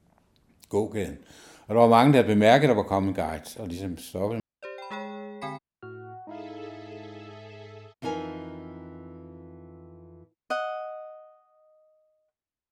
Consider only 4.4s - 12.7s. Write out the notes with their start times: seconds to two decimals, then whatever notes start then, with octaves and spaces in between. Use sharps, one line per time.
4.63 G4 C5 D5
4.78 G5 B5
4.91 G#3 G#4 C#5 G5
5.41 D3 C4 G5 G#5 B5 B6
5.83 A2 F#4 F6
6.27 G#2 D#4 E4 G#4 A4 E5 F5
8.02 F2 E3 D#4 A#4 G#5
10.50 D#5 F#5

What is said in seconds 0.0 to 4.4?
gågaden, og der var mange, der bemærket, at der var kommet en guide, og ligesom stoppede